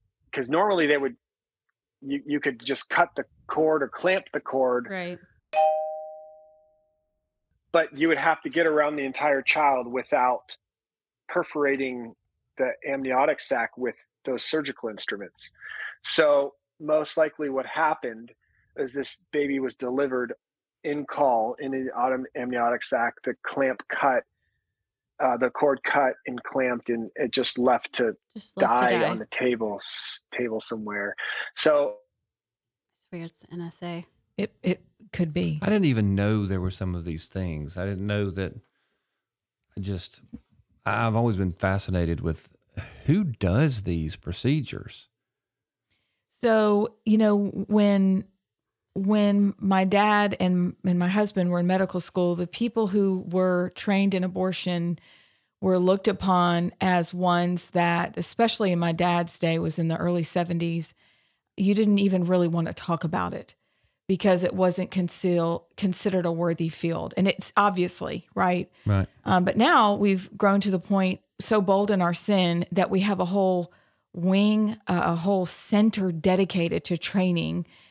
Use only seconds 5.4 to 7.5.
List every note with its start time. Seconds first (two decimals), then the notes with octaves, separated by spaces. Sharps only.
5.53 D#5 G5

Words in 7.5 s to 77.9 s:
but you would have to get around the entire child without perforating the amniotic sac with those surgical instruments. So most likely what happened is this baby was delivered en caul in an autumn amniotic sac, the clamp cut, uh, the cord cut and clamped and it just left to Just left die, to die. on the table s- table somewhere. So I swear it's the NSA. It it could be. I didn't even know there were some of these things. I didn't know that. I just, I've always been fascinated with who does these procedures. So, you know, when when my dad and and my husband were in medical school, the people who were trained in abortion were looked upon as ones that, especially in my dad's day, was in the early 70s, you didn't even really want to talk about it because it wasn't conceal, considered a worthy field. And it's obviously, right? Right. Um, but now we've grown to the point so bold in our sin that we have a whole wing, uh, a whole center dedicated to training